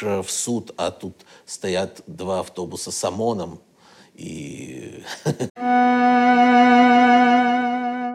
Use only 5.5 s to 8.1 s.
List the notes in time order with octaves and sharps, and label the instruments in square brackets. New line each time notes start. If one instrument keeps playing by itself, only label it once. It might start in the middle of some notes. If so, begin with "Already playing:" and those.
[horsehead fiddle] B3 F#5